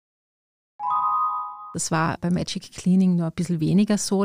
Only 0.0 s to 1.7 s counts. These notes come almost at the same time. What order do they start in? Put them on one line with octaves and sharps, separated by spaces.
G#5 B5 C6 D#6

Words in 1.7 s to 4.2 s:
Das war bei Magic Cleaning nur ein bisschen weniger so.